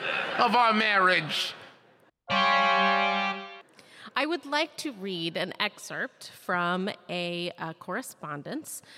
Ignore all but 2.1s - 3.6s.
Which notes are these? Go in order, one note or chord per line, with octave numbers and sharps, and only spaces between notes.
G4 C#5 D5 F5 G#5 C6